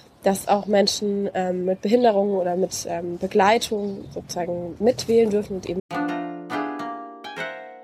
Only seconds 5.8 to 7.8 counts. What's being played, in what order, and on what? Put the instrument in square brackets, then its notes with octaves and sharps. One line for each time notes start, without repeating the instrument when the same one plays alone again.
[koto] F3 B3 D4
A3 F4 A#5
B3 D4 E4 F4 G4 G#4
A#3
G5 G#5
A#4 C5 E5 F#5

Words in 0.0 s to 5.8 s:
dass auch Menschen ähm, mit Behinderungen oder mit ähm, Begleitung sozusagen mitwählen dürfen und eben